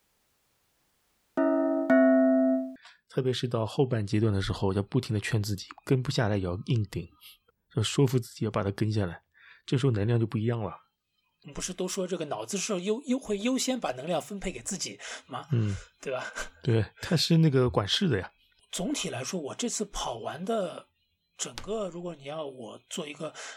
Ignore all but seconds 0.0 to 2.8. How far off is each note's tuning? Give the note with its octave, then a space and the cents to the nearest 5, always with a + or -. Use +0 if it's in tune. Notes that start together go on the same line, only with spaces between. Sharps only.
C#4 +0 E4 +0 E5 -45
C4 +0 E5 +0